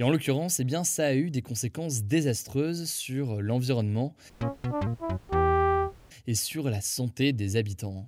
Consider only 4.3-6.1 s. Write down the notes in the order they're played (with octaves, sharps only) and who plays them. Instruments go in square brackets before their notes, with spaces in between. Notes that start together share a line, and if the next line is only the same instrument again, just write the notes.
[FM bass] A#2 [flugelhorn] C#4
[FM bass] B2
[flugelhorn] D4
[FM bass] G2
A#2
[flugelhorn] E4
[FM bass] F#2
[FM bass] E2 [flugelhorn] G4